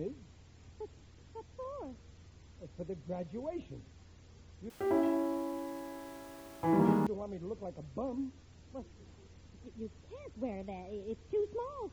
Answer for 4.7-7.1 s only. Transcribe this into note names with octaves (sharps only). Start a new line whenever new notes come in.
G4
C#4 E4
E3
D#3 G3
A#3
G#3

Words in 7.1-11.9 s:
don't want me to look like a bum. Well, you can't wear that. It's too small